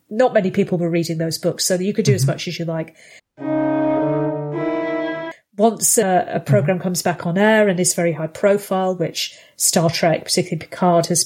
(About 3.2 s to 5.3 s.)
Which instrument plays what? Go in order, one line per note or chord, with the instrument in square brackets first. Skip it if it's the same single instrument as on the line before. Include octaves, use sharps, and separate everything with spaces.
[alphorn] C#3 [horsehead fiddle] D#4
[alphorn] D3
D3
[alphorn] D#3 [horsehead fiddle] E4
[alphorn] D#3